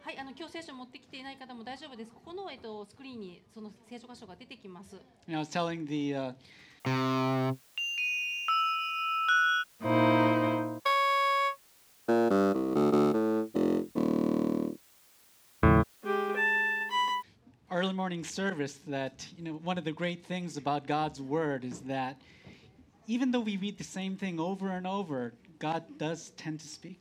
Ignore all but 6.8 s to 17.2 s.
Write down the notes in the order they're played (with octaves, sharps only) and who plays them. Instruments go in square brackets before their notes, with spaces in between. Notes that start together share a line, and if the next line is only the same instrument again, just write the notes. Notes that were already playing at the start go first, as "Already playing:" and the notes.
[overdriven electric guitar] C3
[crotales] F7
D#7
E6
F#6
[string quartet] A#2 D#4 E4 C5
[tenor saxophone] C#5
[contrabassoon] A#2
G2
C2
D2
D2
A2
F1
D#1
[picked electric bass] D#2 C#3 F3 [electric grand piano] A2
[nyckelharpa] G#3 G4
A5
B5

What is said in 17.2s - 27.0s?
early morning service that you know one of the great things about God's word is that even though we read the same thing over and over, God does tend to speak